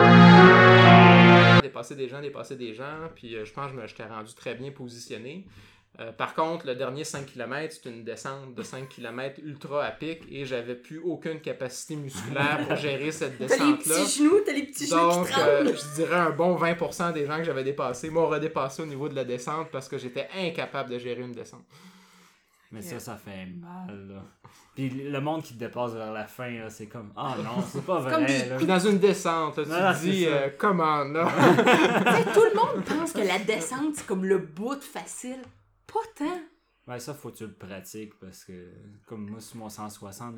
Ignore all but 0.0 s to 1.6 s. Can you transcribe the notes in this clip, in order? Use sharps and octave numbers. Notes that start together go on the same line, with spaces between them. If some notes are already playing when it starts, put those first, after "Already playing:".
Already playing: A#2 F3 G#4
A#2 F#3 F#4
A#2 F3 F4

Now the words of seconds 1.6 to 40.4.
dépasser des gens, dépasser des gens. Puis euh, je pense que je me- j'étais rendu très bien positionné. Euh, par contre, le dernier 5 km, c'est une descente de 5 km ultra à pic et j'avais plus aucune capacité musculaire pour gérer cette T'as les descente-là. petits genoux, t'as les petits genoux Donc, qui euh, je dirais un bon 20% des gens que j'avais dépassés m'ont redépassé au niveau de la descente parce que j'étais incapable de gérer une descente. Mais ça, ça fait mal, là. Puis le monde qui te dépasse vers la fin, là, c'est comme Ah non, c'est pas vrai, des- là. Puis dans une descente, là, tu Non, te dis, euh, comment là? Tout le monde pense que la descente, c'est comme le bout facile. Pas tant. Ouais, ça, faut que tu le pratiques parce que, comme moi, sur mon 160,